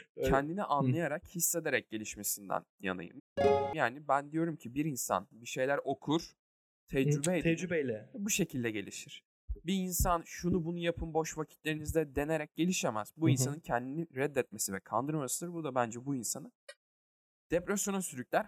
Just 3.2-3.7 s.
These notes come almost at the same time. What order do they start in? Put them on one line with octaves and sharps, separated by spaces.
C#5 F5 G#4 G#5